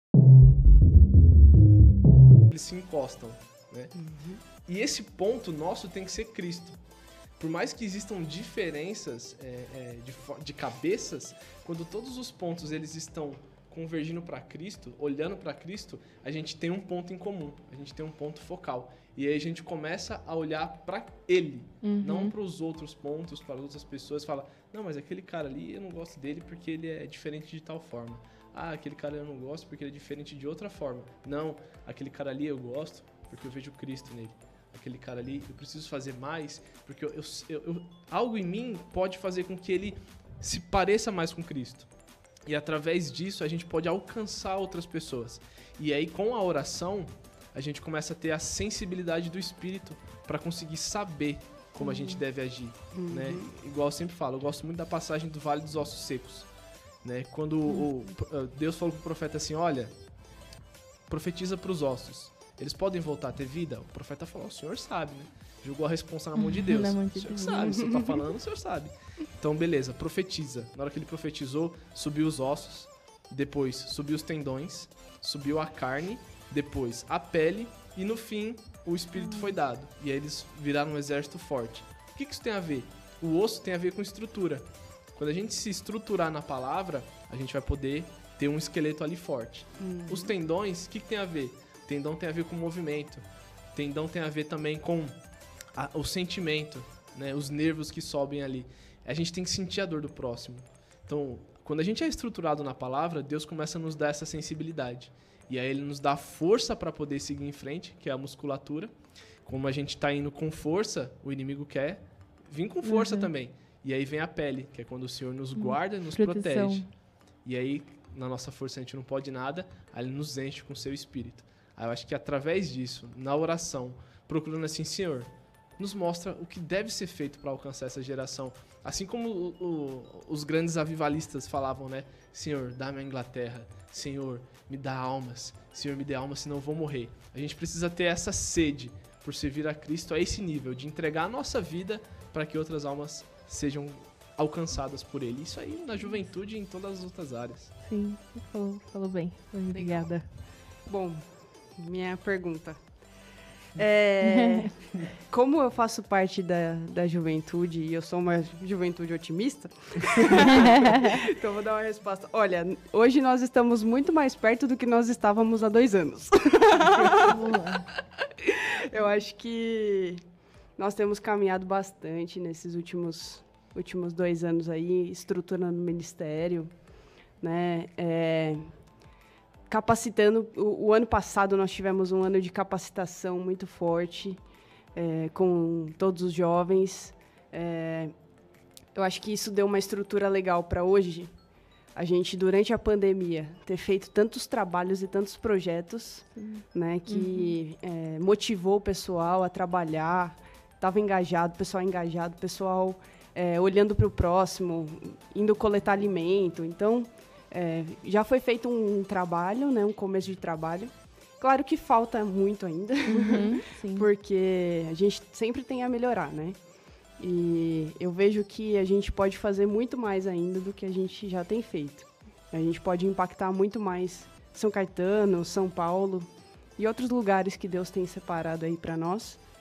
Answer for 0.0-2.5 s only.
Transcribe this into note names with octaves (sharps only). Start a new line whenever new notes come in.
C3
F#1
G1
E2
C2
E2
C#2
G#2
C2
C3
A2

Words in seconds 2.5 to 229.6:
eles se encostam. Né? Uhum. E esse ponto nosso tem que ser Cristo. Por mais que existam diferenças é, é, de, de cabeças, quando todos os pontos eles estão convergindo para Cristo, olhando para Cristo, a gente tem um ponto em comum, a gente tem um ponto focal. E aí a gente começa a olhar para Ele, uhum. não para os outros pontos, para as outras pessoas. Fala, não, mas aquele cara ali eu não gosto dele porque ele é diferente de tal forma. Ah, aquele cara eu não gosto porque ele é diferente de outra forma. Não, aquele cara ali eu gosto porque eu vejo Cristo nele. Aquele cara ali, eu preciso fazer mais, porque eu, eu, eu, algo em mim pode fazer com que ele se pareça mais com Cristo. E através disso a gente pode alcançar outras pessoas. E aí com a oração, a gente começa a ter a sensibilidade do espírito para conseguir saber como uhum. a gente uhum. deve agir, uhum. né? Igual eu sempre falo, eu gosto muito da passagem do Vale dos Ossos Secos, né? Quando uhum. o, Deus falou pro profeta assim, olha, profetiza para os ossos eles podem voltar a ter vida? O profeta falou, o senhor sabe, né? Jogou a responsa na mão de Deus. Mão de o senhor Deus. sabe, você tá falando, o senhor sabe. Então, beleza, profetiza. Na hora que ele profetizou, subiu os ossos, depois subiu os tendões, subiu a carne, depois a pele e no fim o espírito foi dado. E aí eles viraram um exército forte. O que, que isso tem a ver? O osso tem a ver com estrutura. Quando a gente se estruturar na palavra, a gente vai poder ter um esqueleto ali forte. Uhum. Os tendões, o que, que tem a ver? Tendão tem a ver com movimento. Tendão tem a ver também com a, o sentimento, né? Os nervos que sobem ali. A gente tem que sentir a dor do próximo. Então, quando a gente é estruturado na palavra, Deus começa a nos dar essa sensibilidade. E aí ele nos dá força para poder seguir em frente, que é a musculatura. Como a gente está indo com força, o inimigo quer vir com força uhum. também. E aí vem a pele, que é quando o Senhor nos hum, guarda e nos Proteção. protege. E aí, na nossa força, a gente não pode nada, aí ele nos enche com seu espírito. Aí eu acho que através disso, na oração, procurando assim, Senhor, nos mostra o que deve ser feito para alcançar essa geração. Assim como o, o, os grandes avivalistas falavam, né? Senhor, dá-me a Inglaterra. Senhor, me dá almas. Senhor, me dê almas, senão eu vou morrer. A gente precisa ter essa sede por servir a Cristo a esse nível, de entregar a nossa vida para que outras almas sejam alcançadas por Ele. Isso aí na juventude e em todas as outras áreas. Sim, falou, falou bem. Obrigada. Bom, minha pergunta. É, como eu faço parte da, da juventude e eu sou uma juventude otimista, então vou dar uma resposta. Olha, hoje nós estamos muito mais perto do que nós estávamos há dois anos. eu acho que nós temos caminhado bastante nesses últimos, últimos dois anos aí, estruturando o ministério, né? É, capacitando. O, o, ano passado nós tivemos um ano de capacitação muito forte é, com todos os jovens. É, eu acho que isso deu uma estrutura legal para hoje. A gente, durante a pandemia, ter feito tantos trabalhos e tantos projetos, né, que uhum. é, motivou o pessoal a trabalhar, estava engajado, o pessoal engajado, pessoal é, olhando para o próximo, indo coletar alimento. Então, é, já foi feito um, trabalho, né, um começo de trabalho. Claro que falta muito ainda, uhum, porque a gente sempre tem a melhorar, né? E eu vejo que a gente pode fazer muito mais ainda do que a gente já tem feito. A gente pode impactar muito mais São Caetano, São Paulo e outros lugares que Deus tem separado aí para nós.